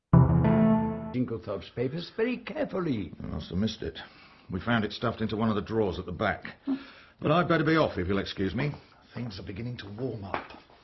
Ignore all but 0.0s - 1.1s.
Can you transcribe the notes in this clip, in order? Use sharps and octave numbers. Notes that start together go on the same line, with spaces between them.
E2 C3 E3
E2
A3